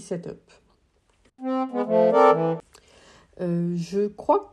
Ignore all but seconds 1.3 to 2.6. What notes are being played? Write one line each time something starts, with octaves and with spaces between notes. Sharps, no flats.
C4
G#3 B3
F3 A3
C4 A4 A#4 D5
E3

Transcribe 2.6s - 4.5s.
je crois